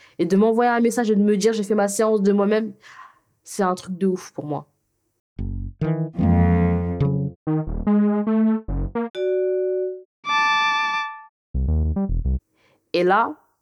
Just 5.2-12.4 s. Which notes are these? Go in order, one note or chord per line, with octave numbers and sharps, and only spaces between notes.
F#1
D#3 E3
F2 E3 G#3 A#3
C#3 F#3
D#3
D#1
G#3
A3
F#1
A#3
F#4 D5
A5 D6
C2
D#2
D#2
G3
E1
C2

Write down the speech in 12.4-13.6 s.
Et là,